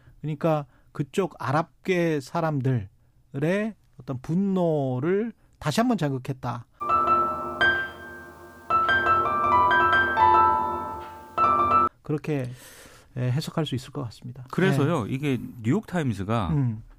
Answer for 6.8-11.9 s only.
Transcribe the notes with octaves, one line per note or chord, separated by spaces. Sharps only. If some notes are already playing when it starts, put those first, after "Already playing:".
Already playing: D6
E6
E6
G6
E6
G6
E6
D6
D6
B5
G6
E6
G6
A5
B5
E6
E6
D6
D6
E6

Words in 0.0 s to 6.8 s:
그러니까 그쪽 아랍계 사람들의 어떤 분노를 다시 한번 자극했다.